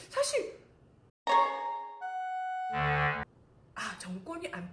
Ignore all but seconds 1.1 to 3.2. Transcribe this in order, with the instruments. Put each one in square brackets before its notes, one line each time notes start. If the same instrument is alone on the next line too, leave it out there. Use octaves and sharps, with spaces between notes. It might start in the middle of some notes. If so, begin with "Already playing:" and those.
[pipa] G#4 C#5 A#5
[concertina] F#5
[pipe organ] D2 D3